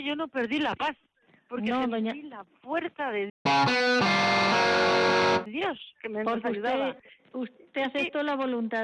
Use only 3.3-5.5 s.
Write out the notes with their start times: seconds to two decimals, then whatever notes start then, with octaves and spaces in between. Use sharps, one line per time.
3.46 C#3
3.68 B3
4.02 G3 F4
4.52 F#3 A#3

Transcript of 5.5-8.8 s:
Dios que me Porque ayudaba. usted, usted aceptó la voluntad